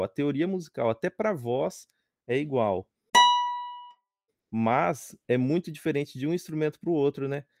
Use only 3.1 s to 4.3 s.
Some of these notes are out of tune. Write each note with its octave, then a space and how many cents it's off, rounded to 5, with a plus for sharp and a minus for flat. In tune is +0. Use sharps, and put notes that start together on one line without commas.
B5 -20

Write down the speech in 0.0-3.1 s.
A teoria musical, até para voz, é igual.